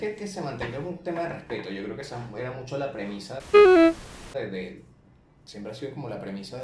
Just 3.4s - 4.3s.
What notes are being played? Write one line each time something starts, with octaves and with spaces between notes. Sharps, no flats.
G#4
F#4
E4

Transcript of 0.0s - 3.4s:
que, que se mantenga un tema de respeto. Yo creo que esa era mucho la premisa